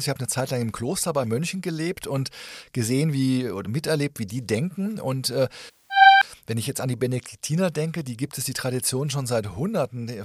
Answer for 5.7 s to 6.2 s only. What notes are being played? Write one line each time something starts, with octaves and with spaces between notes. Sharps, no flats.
G5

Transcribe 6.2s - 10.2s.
wenn ich jetzt an die Benediktiner denke, die gibt es die Tradition schon seit Hunderten